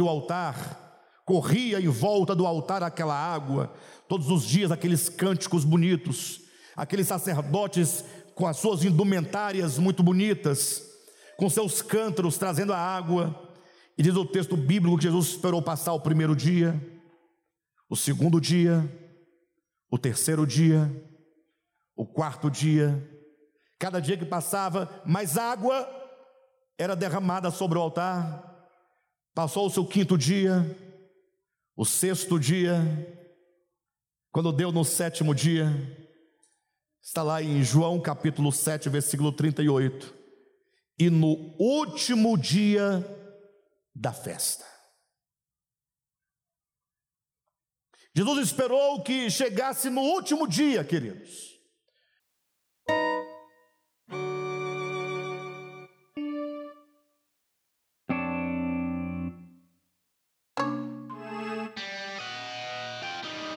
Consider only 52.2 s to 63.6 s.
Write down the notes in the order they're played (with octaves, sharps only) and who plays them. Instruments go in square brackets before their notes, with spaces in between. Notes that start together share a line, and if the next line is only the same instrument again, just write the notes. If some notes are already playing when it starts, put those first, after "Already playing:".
[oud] D#4 [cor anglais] B4 [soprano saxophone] A#5
[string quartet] D3 F#3 F#5 D6
[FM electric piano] D4 [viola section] D5
[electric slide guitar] F2 C4 D4 C#5 A5
[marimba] C3 A#3 D4 [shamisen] C#4 C#5
[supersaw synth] A3 G#4 E7 [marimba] C6
[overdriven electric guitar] G3
D#5 F#5
F4 G5
G3 D#4